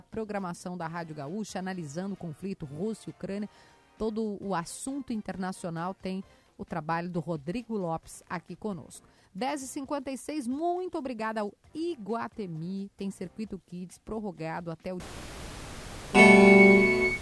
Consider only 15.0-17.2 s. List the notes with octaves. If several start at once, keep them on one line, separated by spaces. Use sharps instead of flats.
B2 G3 A3 C#7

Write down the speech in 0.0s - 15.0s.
programação da Rádio Gaúcha, analisando o conflito Rússia e Ucrânia. Todo o assunto internacional tem o trabalho do Rodrigo Lopes aqui conosco. 10h56, muito obrigada ao Iguatemi. Tem Circuito Kids prorrogado até o